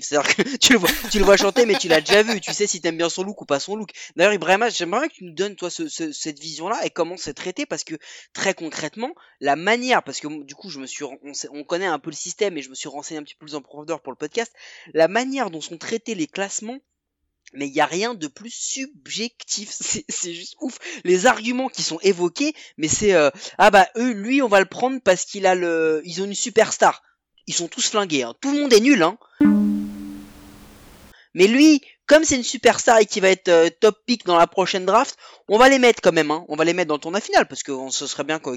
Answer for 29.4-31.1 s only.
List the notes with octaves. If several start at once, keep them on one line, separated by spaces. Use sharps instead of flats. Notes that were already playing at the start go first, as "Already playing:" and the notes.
G#3 D4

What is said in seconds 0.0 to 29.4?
C'est-à-dire que tu le vois, tu le vois chanter, mais tu l'as déjà vu. Tu sais si t'aimes bien son look ou pas son look. D'ailleurs, Ibrahima, j'aimerais que tu nous donnes, toi, ce, ce- cette vision-là et comment c'est traité, parce que très concrètement, la manière, parce que du coup, je me suis, on, on connaît connais un peu le système et je me suis renseigné un petit peu plus en profondeur pour le podcast, la manière dont sont traités les classements, mais il y a rien de plus subjectif. C'est juste ouf. Les arguments qui sont évoqués, mais c'est euh, ah bah eux, lui, on va le prendre parce qu'il a le, ils ont une superstar. Ils sont tous flingués. Hein. Tout le monde est nul, hein.